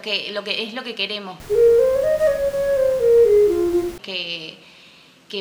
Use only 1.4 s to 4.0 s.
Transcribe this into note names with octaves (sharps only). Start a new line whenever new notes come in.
G#4
A#4
C5
C#5
D#5
D#5
C#5
C#5
C5
A#4
G#4
F4
F4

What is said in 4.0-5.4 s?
que, que